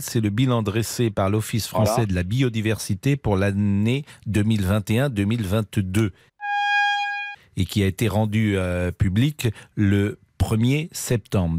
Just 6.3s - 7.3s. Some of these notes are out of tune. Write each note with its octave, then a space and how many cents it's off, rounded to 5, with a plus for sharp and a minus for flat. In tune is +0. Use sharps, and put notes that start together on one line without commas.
G#5 -30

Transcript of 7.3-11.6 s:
et qui a été rendu euh, public le 1er septembre.